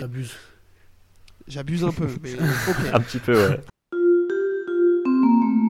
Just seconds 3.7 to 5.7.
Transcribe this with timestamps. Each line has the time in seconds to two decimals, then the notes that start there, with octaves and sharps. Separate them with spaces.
3.92 F4
4.30 G4
4.68 F4
5.05 C4
5.23 A#3
5.42 A3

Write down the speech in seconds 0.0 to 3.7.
T'abuses. J'abuse un peu, mais ok. Un petit peu, ouais.